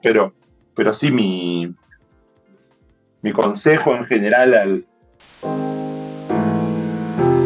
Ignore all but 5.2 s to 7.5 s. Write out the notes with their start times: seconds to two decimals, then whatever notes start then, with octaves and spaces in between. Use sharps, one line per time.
5.43 D#3 G#3 C4
6.29 G#2 E3 A3
7.18 F2 C3 F3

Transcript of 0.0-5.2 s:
Pero, pero sí mi, mi consejo en general